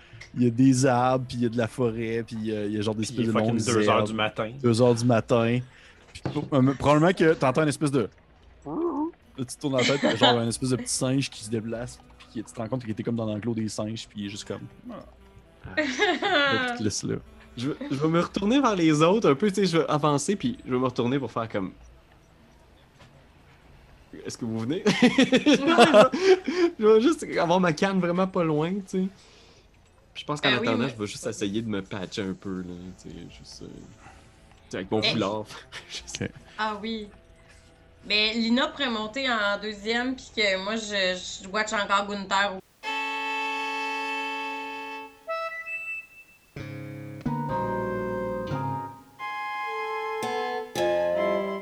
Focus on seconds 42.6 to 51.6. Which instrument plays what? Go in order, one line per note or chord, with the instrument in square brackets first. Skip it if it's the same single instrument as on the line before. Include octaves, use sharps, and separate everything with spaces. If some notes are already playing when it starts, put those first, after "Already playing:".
[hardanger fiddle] C#4 A4
[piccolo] E5
B6
E7
[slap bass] G#2 C#3
[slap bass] D3 A#3 B3 [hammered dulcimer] B4 A#5
[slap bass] A#1 A2 G3 [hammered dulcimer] F#2 D#4 [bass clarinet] C5
[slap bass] G#2 C#3 C4 [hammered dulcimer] G#4 A#4
[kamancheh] G#5 C6
[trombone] A4
[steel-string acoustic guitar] B3
[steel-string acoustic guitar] F2 F3 [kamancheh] G#5
[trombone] G3 [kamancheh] E4 C6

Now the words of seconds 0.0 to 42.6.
Il y a des arbres, puis il y a de la forêt, puis il y a, il y a genre des espèces de fucking longues 2 heures du matin. 2 heures du matin. Puis, euh, probablement que t'entends une espèce de. Là, tu te tournes la tête, t'as genre un espèce de petit singe qui se déplace, puis tu te rends compte qu'il était comme dans l'enclos des singes, puis il est juste comme. Ah. Là, tu te laisses là. Je, vais- je vais me retourner vers les autres un peu, tu sais, je vais avancer, puis je vais me retourner pour faire comme. Est-ce que vous venez? je vais juste avoir ma canne vraiment pas loin, tu sais. Puis je pense qu'en oui, attendant, oui. je vais juste essayer de me patcher un peu, là, tu sais, juste. euh, avec mon foulard. Je sais. Ah oui. Mais Lina pourrait monter en deuxième, puis que moi, je, je watch encore Gunther au